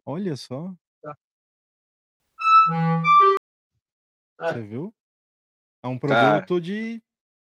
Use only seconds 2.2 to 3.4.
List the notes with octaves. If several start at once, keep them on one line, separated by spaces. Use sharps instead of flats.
E6
E3
D6
G4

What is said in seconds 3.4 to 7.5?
É. Você viu? É um produto de,